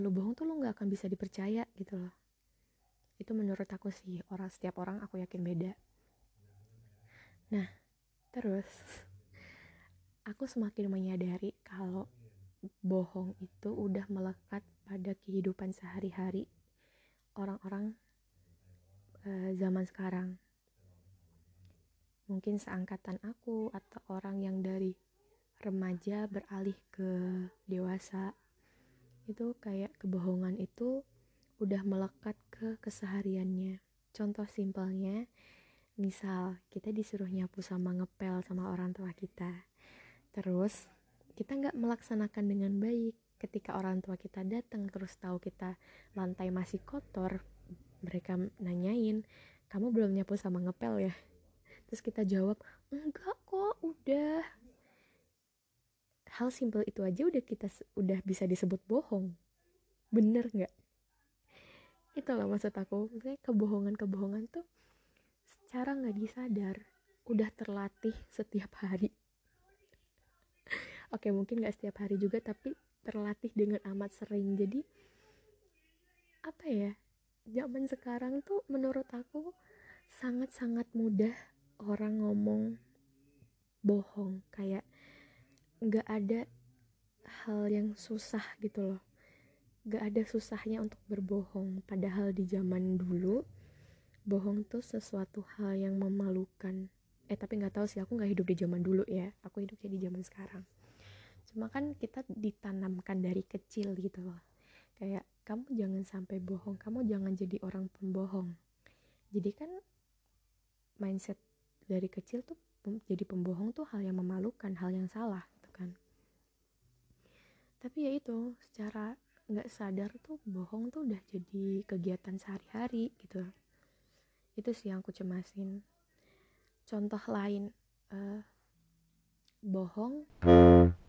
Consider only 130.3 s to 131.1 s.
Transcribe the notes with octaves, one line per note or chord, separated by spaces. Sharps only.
F2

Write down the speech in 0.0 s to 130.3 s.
lu bohong tuh lu nggak akan bisa dipercaya gitu loh. Itu menurut aku sih orang setiap orang aku yakin beda. Nah terus aku semakin menyadari kalau bohong itu udah melekat pada kehidupan sehari-hari orang-orang uh, zaman sekarang. Mungkin seangkatan aku atau orang yang dari remaja beralih ke dewasa itu kayak kebohongan itu udah melekat ke kesehariannya. Contoh simpelnya misal kita disuruh nyapu sama ngepel sama orang tua kita. Terus kita nggak melaksanakan dengan baik. Ketika orang tua kita datang terus tahu kita lantai masih kotor mereka nanyain kamu belum nyapu sama ngepel ya? Terus kita jawab enggak kok udah hal simpel itu aja udah kita udah bisa disebut bohong. Bener nggak? Itulah maksud aku. Maksudnya kebohongan-kebohongan tuh secara nggak disadar udah terlatih setiap hari. Oke mungkin nggak setiap hari juga tapi terlatih dengan amat sering. Jadi apa ya zaman sekarang tuh menurut aku sangat-sangat mudah orang ngomong bohong. Kayak nggak ada hal yang susah gitu loh. Gak ada susahnya untuk berbohong. Padahal di zaman dulu bohong tuh sesuatu hal yang memalukan. Eh tapi nggak tahu sih aku nggak hidup di zaman dulu ya. Aku hidupnya di zaman sekarang. Cuma kan kita ditanamkan dari kecil gitu loh. Kayak kamu jangan sampai bohong kamu jangan jadi orang pembohong. Jadi kan mindset dari kecil tuh jadi pembohong tuh hal yang memalukan hal yang salah tapi ya itu secara nggak sadar tuh bohong tuh udah jadi kegiatan sehari-hari gitu. Itu sih yang aku cemasin. Contoh lain uh, bohong